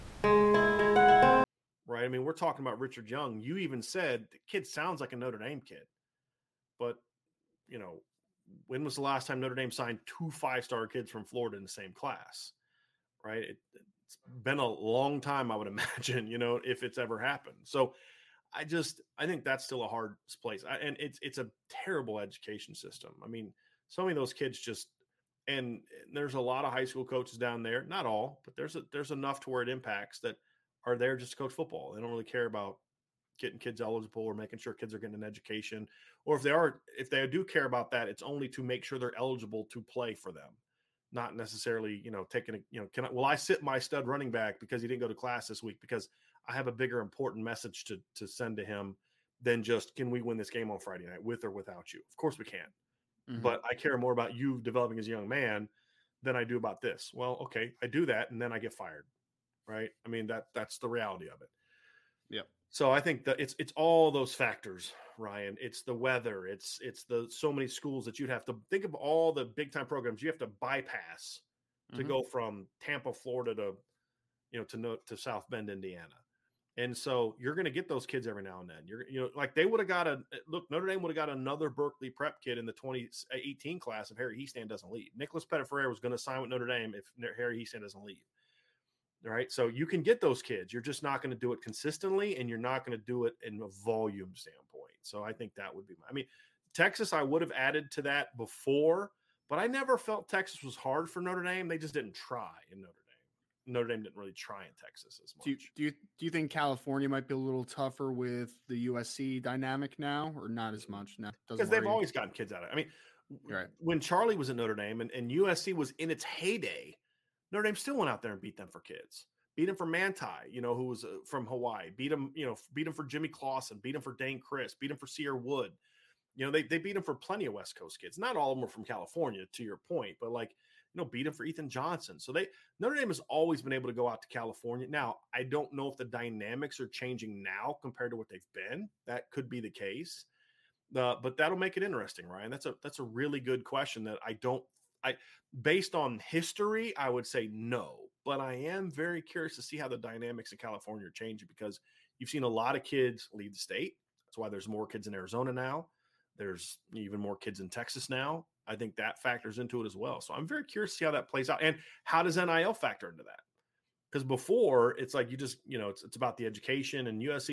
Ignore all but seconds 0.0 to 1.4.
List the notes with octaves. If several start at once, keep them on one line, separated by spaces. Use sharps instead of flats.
G#3
E4
G#3
F#5
E4
C4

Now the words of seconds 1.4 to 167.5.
right? I mean, we're talking about Richard Young. You even said the kid sounds like a Notre Dame kid, but you know when was the last time Notre Dame signed two five star kids from Florida in the same class? Right. It, has been a long time, I would imagine, you know, if it's ever happened. So I just, I think that's still a hard place. I, and it's, it's a terrible education system. I mean, so many of those kids just, and there's a lot of high school coaches down there, not all, but there's a, there's enough to where it impacts that are there just to coach football. They don't really care about getting kids eligible or making sure kids are getting an education or if they are if they do care about that it's only to make sure they're eligible to play for them not necessarily you know taking a you know can I will I sit my stud running back because he didn't go to class this week because I have a bigger important message to to send to him than just can we win this game on Friday night with or without you? Of course we can. Mm-hmm. but I care more about you developing as a young man than I do about this. Well okay I do that and then I get fired right? I mean that that's the reality of it. Yep so I think that it's it's all those factors, Ryan. It's the weather. It's it's the so many schools that you'd have to think of all the big time programs you have to bypass to mm-hmm. go from Tampa, Florida to you know to to South Bend, Indiana. And so you're going to get those kids every now and then. You're you know like they would have got a look Notre Dame would have got another Berkeley prep kid in the 2018 class if Harry Hiestand doesn't leave. Nicholas Petit-Frere was going to sign with Notre Dame if Harry Hiestand doesn't leave. Right. So you can get those kids. You're just not going to do it consistently and you're not going to do it in a volume standpoint. So I think that would be my, I mean, Texas, I would have added to that before, but I never felt Texas was hard for Notre Dame. They just didn't try in Notre Dame. Notre Dame didn't really try in Texas as much. Do you, do you, do you think California might be a little tougher with the USC dynamic now, or not as much now? Because they've always gotten kids out of it. I mean, right. when Charlie was at Notre Dame and, and USC was in its heyday, Notre Dame still went out there and beat them for kids. Beat him for Manti, you know, who was uh, from Hawaii. Beat him, you know, beat him for Jimmy Clausen. Beat him for Dayne Crist. Beat him for Cierre Wood. You know, they, they beat him for plenty of West Coast kids. Not all of them were from California, to your point, but like, you know, beat him for Ethan Johnson. So they Notre Dame has always been able to go out to California. Now, I don't know if the dynamics are changing now compared to what they've been. That could be the case. Uh, but that'll make it interesting, Ryan. That's a that's a really good question that I don't I based on history, I would say no, but I am very curious to see how the dynamics in California are changing because you've seen a lot of kids leave the state. That's why there's more kids in Arizona now. There's even more kids in Texas now. I think that factors into it as well. So I'm very curious to see how that plays out. And how does NIL factor into that? Because before it's like you just you know it's, it's about the education and usc